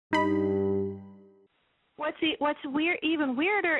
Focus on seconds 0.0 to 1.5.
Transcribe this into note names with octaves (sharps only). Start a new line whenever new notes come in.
G2 D#4 B5